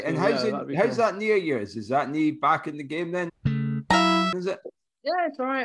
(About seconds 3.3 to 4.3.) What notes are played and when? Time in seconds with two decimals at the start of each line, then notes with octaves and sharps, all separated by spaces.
3.45 C#3 A3
3.90 F#3 E4 E5 F5 A#5